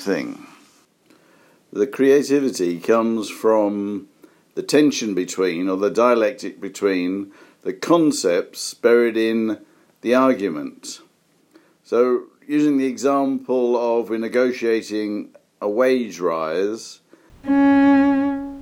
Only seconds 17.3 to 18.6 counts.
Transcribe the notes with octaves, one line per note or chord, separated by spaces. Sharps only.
C#4